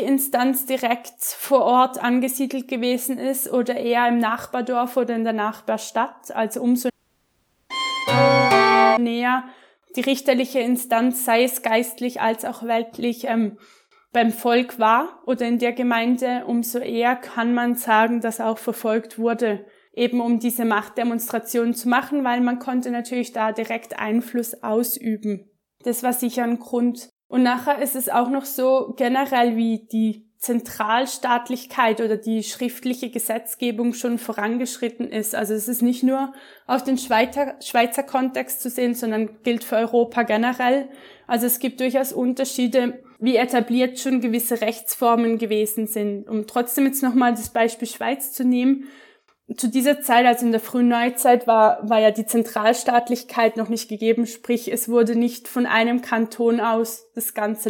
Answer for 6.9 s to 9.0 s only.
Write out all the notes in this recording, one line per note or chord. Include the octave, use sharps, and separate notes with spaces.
C6
C3 B3 C#4 C#5 G5 C#6
A3 A#3 G4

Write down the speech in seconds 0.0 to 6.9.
Instanz direkt vor Ort angesiedelt gewesen ist oder eher im Nachbardorf oder in der Nachbarstadt. Also umso